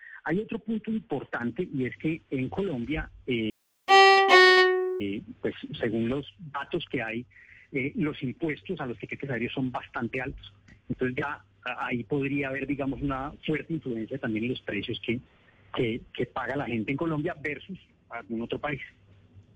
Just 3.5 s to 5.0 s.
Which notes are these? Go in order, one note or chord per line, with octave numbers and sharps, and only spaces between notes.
G4
F#4